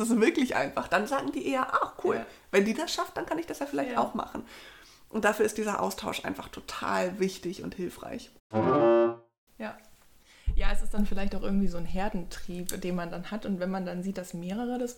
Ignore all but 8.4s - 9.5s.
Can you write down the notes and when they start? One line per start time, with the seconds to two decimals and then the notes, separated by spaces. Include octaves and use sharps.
8.53 A2
8.59 F2
8.65 C3
8.71 D3
8.77 A#2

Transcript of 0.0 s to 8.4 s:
ist wirklich einfach, dann sagen die eher, ach cool, ja. wenn die das schafft, dann kann ich das ja vielleicht ja. auch machen. Und dafür ist dieser Austausch einfach total wichtig und hilfreich.